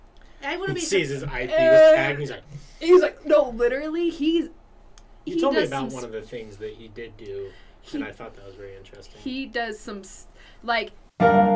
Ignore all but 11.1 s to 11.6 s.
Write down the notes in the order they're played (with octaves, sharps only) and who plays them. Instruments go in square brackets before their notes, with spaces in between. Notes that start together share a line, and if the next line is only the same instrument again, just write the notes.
[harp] G3 D4 A#4 [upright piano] F5
[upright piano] F5